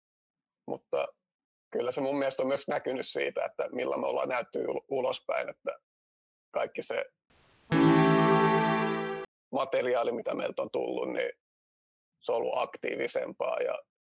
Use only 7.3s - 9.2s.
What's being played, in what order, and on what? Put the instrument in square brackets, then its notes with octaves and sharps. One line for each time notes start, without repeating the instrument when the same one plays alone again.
[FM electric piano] D#3 C#4 E4 [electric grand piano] E3 [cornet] A3 [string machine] G4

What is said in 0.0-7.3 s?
mutta kyllä se mun mielestä on myös näkynyt siitä, että millä me ollaan näytty ulospäin, että kaikki se